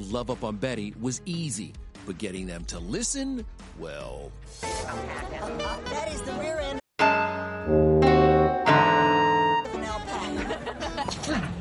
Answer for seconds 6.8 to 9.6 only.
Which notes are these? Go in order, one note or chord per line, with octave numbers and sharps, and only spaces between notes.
F#2 G#3 A5
D#2
C4 F#4
E2 G#2 D3 A#5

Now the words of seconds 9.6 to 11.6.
of an alpaca.